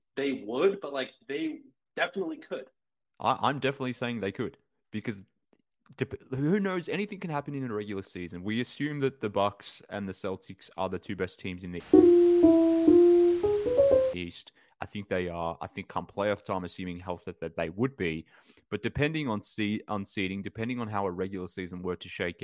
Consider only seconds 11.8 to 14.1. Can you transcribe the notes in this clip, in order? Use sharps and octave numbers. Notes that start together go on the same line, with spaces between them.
F#4
F4
E4
F4
G#4
B4
C#5
C5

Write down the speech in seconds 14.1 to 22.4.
East. I think they are. I think come playoff time, assuming health that they would be, but depending on seed on seeding, depending on how a regular season were to shake